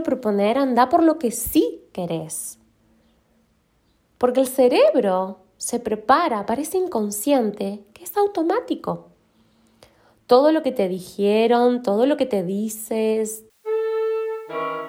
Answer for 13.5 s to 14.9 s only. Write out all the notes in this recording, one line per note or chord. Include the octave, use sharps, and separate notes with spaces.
A4
D#3 E3 C#4 E4 A#4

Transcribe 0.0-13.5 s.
proponer andar por lo que sí querés. Porque el cerebro se prepara, parece inconsciente, que es automático. Todo lo que te dijeron, todo lo que te dices,